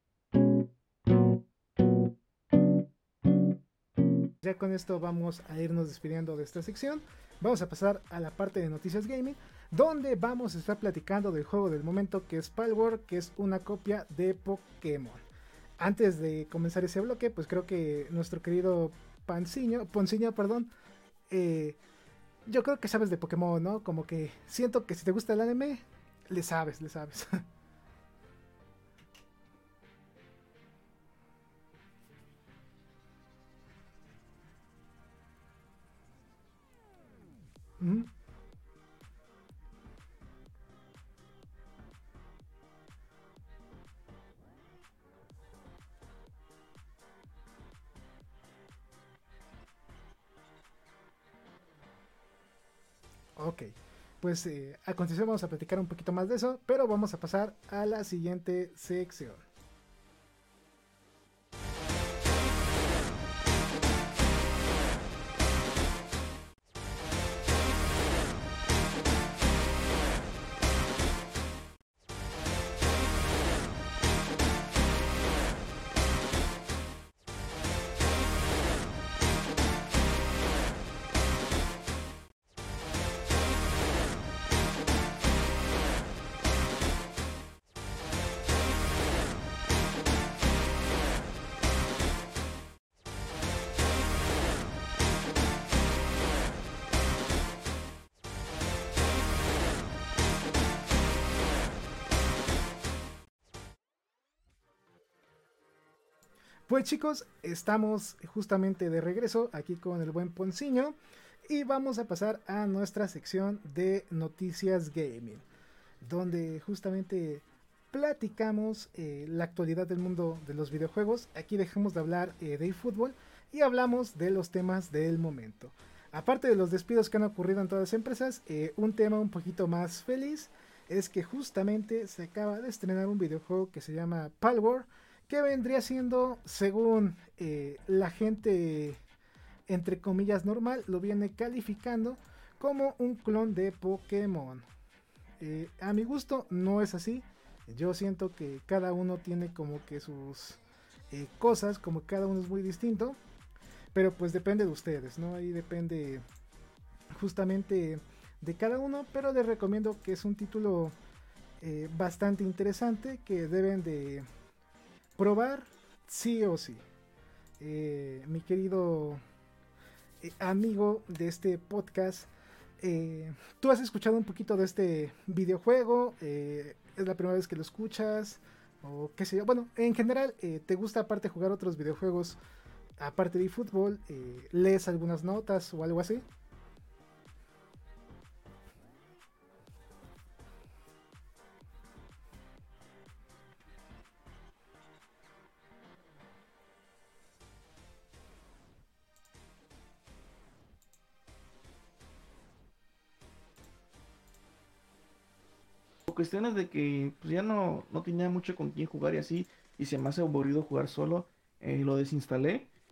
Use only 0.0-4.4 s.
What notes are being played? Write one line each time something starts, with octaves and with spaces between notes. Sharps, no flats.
B2 G#3 C#4
A#2 F#3 B3
A#2 F#3 B3
C#3 F#3 B3 D4
C#3 F#3 B3 D4
C3 F3 A#3 C#4